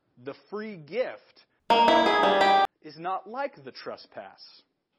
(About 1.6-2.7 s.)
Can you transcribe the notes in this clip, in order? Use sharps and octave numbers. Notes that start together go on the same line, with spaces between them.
A#3
E4
G#4
G3
G4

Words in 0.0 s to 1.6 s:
the free gift